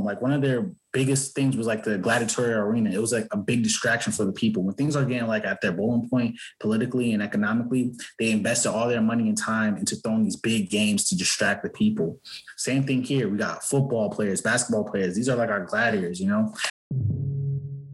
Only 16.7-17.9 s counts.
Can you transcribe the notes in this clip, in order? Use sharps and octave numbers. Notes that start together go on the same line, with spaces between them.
C3
G2
C#3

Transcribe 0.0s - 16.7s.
Like one of their biggest things was like the gladiatorial arena. It was like a big distraction for the people. When things are getting like at their boiling point politically and economically, they invested all their money and time into throwing these big games to distract the people. Same thing here. We got football players, basketball players. These are like our gladiators, you know,